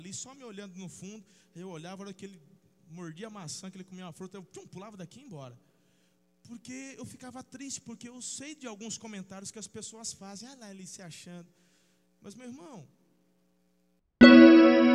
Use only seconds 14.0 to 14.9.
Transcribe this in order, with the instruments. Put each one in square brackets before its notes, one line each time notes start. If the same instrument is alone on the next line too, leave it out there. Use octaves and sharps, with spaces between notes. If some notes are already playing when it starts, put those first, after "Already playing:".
[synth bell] B3 E4 C#5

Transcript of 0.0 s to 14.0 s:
ali só me olhando no fundo. Eu olhava, era que ele mordia a maçã, que ele comia uma fruta, eu pum, pulava daqui embora. Porque eu ficava triste, porque eu sei de alguns comentários que as pessoas fazem. Ah lá, ele se achando. Mas, meu irmão,